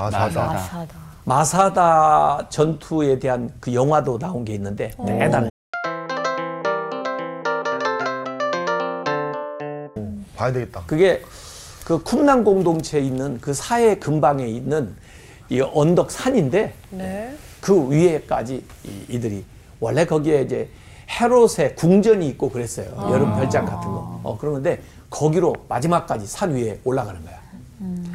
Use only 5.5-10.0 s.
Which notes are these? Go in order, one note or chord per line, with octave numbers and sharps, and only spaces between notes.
F5
E3 C5 E5
C4 C5
D5
C5 E5
E3
G3 A#4 D5
C4
C5 E5
E3
C4 A#4 D5
A#4 D5
C3
D5
A4 C5
C3 F5
C5 E5
C4 E5
D5
F3 C5
A#4 D5
C4
D3 A4 C5
D4
D3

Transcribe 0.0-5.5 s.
마사다. 마사다. 마사다 전투에 대한 그 영화도 나온 게 있는데 대단해.